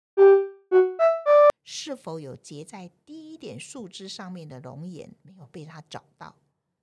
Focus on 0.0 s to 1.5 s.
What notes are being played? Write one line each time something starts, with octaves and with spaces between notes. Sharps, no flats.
G4
F#4
E5
D5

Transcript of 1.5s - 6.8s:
是否有结在低一点树枝上面的龙眼没有被他找到？